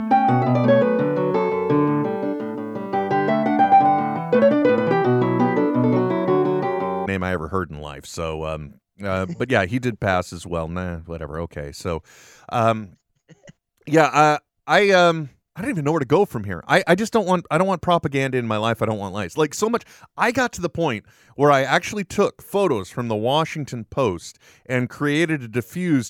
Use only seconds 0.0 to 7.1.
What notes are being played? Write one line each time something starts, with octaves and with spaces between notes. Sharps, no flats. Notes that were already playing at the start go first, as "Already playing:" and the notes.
Already playing: A3
C#4 G5
B2 F#5
B2 E5
D5
A3 C#5
F#2 B4
D3
F#3
F#2 A4
F#2
D3
A2
G3
D4
A2
A2
G3
G2 G4
D3 G4
A3 E5
D4 F#5
G5
G2
G5
D3 F#5
A2
E3
A3 B4
C#5
D4 D5
B4
A2
B4
E3 G4
B2 F#4
F#3 E4
B3 G4
D4 A4
B2
A4
F#3 F#4
F#2 E4
D3 F#4
F#3 F#4
F#2 G4
F#2